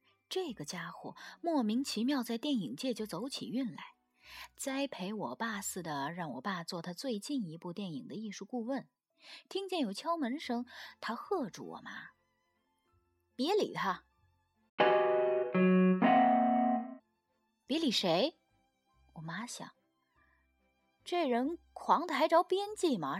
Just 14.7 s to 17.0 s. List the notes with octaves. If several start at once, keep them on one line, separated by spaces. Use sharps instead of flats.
F#4 G4 B4 D#5 G#5
F#3
A#3 C4 D#5 E5 F#5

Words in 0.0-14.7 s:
这个家伙莫名其妙在电影界就走起运来。栽培我爸似的，让我爸做他最近一部电影的艺术顾问。听见有敲门声，他喝住我妈：“别理他，